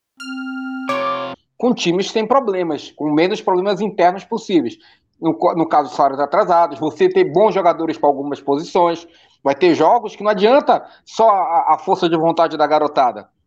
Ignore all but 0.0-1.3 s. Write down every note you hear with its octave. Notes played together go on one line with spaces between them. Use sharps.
C4 F6
C3 F4 C#5 D6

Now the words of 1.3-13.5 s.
com times sem problemas, com menos problemas internos possíveis. No, no caso, salários atrasados, você ter bons jogadores para algumas posições, Vai ter jogos que não adianta só a, a força de vontade da garotada.